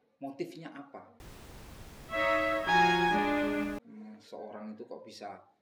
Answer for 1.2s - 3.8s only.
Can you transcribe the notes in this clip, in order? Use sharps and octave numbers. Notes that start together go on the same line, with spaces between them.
D#4 C#5 E5
F3 F#4 G#5 A#5
G#3 D4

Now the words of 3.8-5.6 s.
Hmm, Seorang itu kok bisa